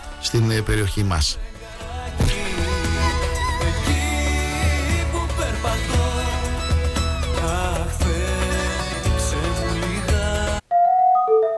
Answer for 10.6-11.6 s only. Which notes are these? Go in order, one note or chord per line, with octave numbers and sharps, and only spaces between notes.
F5
F#5
F#5
D#6
A4
E5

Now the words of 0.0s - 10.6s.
στην ε, περιοχή μας.